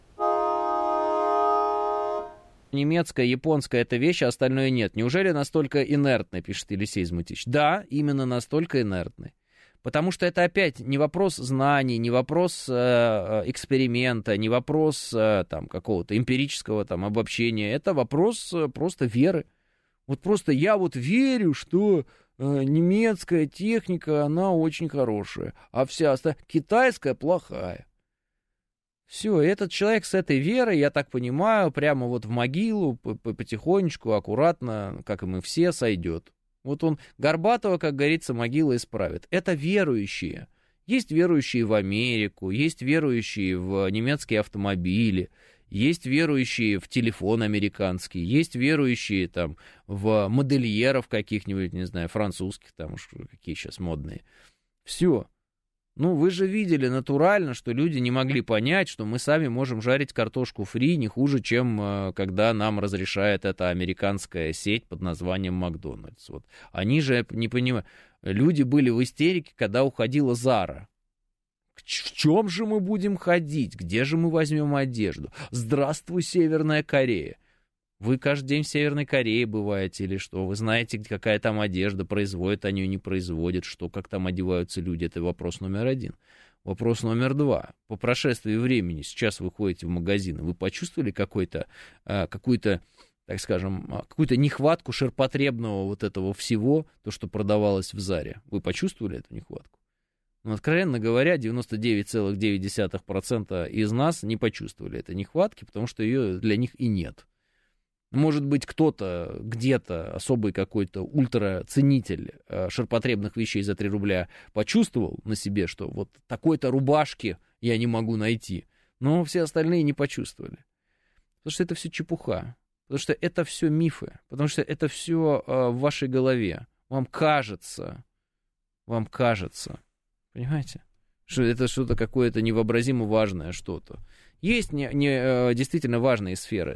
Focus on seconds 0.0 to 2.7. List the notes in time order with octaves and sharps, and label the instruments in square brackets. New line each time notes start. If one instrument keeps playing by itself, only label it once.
[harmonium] D#4 F4 G#4